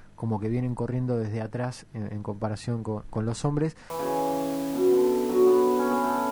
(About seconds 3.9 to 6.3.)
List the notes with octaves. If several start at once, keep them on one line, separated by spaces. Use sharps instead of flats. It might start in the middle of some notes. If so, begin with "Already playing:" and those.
Already playing: E3
C#3
B2
D3
F#3
B3
C#4
B3
A3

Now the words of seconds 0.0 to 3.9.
como que vienen corriendo desde atrás en, comparación con, los hombres,